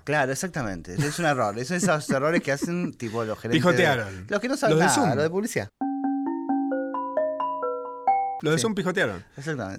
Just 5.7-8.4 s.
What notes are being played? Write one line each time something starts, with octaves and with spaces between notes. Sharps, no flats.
C#4
C#4
E4
C#4
C5
B5
D#5
B5
B4
B5
G5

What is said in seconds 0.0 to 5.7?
Claro, exactamente. Es un error. Esos son esos errores que hacen tipo los gerentes. Pijotearon. los que no saben nada, los de publicidad.